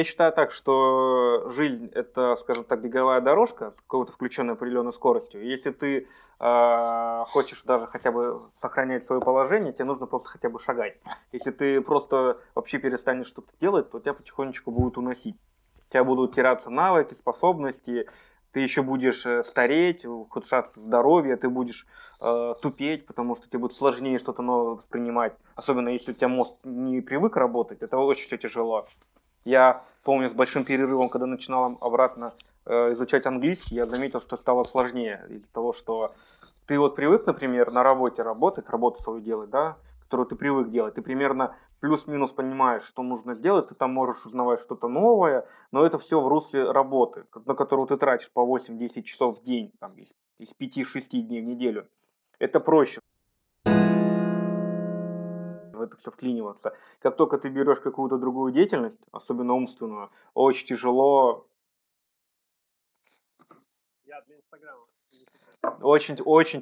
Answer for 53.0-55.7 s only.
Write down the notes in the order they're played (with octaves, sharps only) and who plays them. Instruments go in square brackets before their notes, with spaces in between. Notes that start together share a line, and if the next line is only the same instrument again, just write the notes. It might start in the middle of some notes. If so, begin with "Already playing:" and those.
[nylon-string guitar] F3 G#3 B3 E4 B4